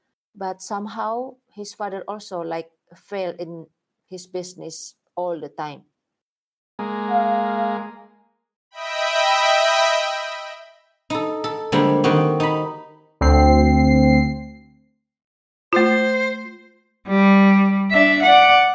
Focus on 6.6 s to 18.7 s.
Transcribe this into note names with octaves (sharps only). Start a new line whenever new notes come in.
G#3 A#3
F5
D#5 E5 G5 B5
D#4 A4
A4
D3 F3 G3 G#3 A#3
D#3 A#3 C4 D#4 F#4 G4
D#4 B5
D2 C4 C7
A3 F4 C5
G3
D4 E5
D5 F#5